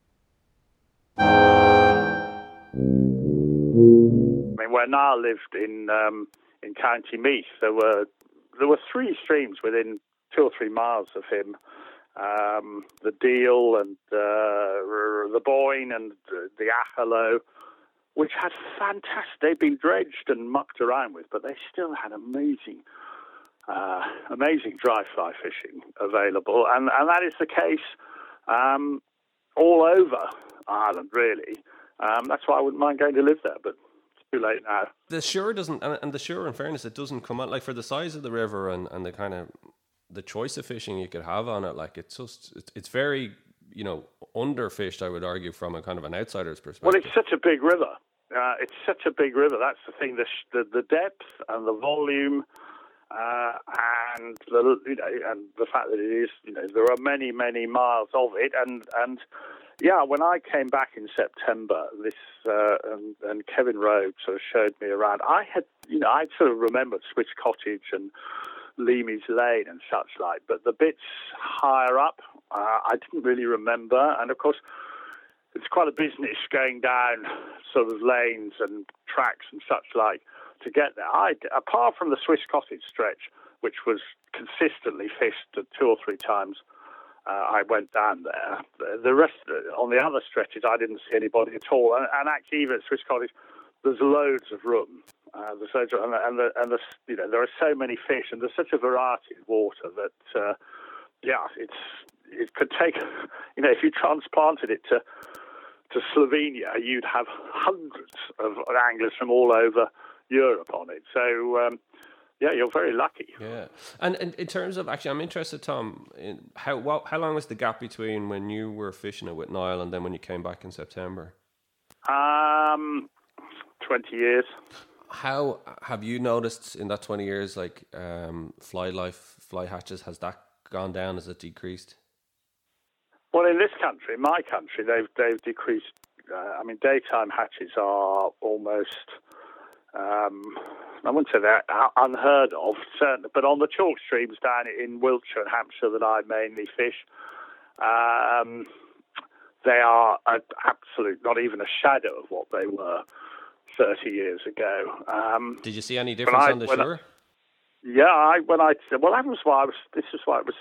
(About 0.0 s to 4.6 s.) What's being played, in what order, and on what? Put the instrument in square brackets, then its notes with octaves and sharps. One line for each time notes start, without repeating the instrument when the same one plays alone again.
[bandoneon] E2 G#2 G5
[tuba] C2
D2
A#2
C#2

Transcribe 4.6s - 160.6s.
mean, where Niall lived in um, in County Meath, there were there were three streams within two or three miles of him um, the Deel and uh, the Boyne and the Acherlow, which had fantastic. They'd been dredged and mucked around with, but they still had amazing, uh, amazing dry fly fishing available, and and that is the case um, all over Ireland, really. Um, that's why I wouldn't mind going to live there, but it's too late now. The Suir doesn't, and the Suir, in fairness, it doesn't come out like for the size of the river and, and the kind of the choice of fishing you could have on it, like it's just it's, it's very you know underfished. I would argue from a kind of an outsider's perspective. Well, it's such a big river. Uh, it's such a big river. That's the thing. The the, the depth and the volume. Uh, and the you know, and the fact that it is, you know, there are many, many miles of it, and and yeah, when I came back in September, this uh, and, and Kevin Rhodes sort of showed me around. I had, you know, I sort of remembered Swiss Cottage and Leamy's Lane and such like. But the bits higher up, uh, I didn't really remember. And of course, it's quite a business going down sort of lanes and tracks and such like to get there. I, apart from the Swiss Cottage stretch, which was consistently fished two or three times, I went down there. The rest on the other stretches, I didn't see anybody at all. And, and actually, even at Swiss Cottage, there's loads of room. Uh, the and, and, the, and the, you know there are so many fish and there's such a variety of water that uh, yeah it's it could take you know if you transplanted it to to Slovenia you'd have hundreds of anglers from all over Europe on it so um, yeah you're very lucky. Yeah. And, and in terms of actually I'm interested Tom in how well, how long was the gap between when you were fishing it with Niall and then when you came back in September? Um 20 years. How have you noticed in that 20 years like um, fly life fly hatches has that gone down? Has it decreased? Well in this country my country they've they've decreased uh, i mean daytime hatches are almost um, I wouldn't say they're unheard of, certainly, but on the chalk streams down in Wiltshire and Hampshire that I mainly fish, um, they are an absolute, not even a shadow of what they were 30 years ago. Um, Did you see any difference I, on the Suir? yeah, I, when I well, that was why I was. This is why it was